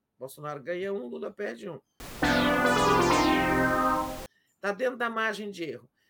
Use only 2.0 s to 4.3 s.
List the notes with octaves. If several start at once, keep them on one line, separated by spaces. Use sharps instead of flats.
C2 C3 F3 B3 D4
B4
G#4
G4
F4
C4 D#4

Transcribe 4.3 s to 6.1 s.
Está dentro da margem de erro.